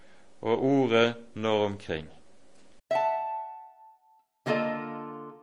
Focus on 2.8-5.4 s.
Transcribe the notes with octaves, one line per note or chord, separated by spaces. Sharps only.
E5 F#5 A5
D3 G3 A#3 F4 A4 D#5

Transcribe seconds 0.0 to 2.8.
og ordet når omkring.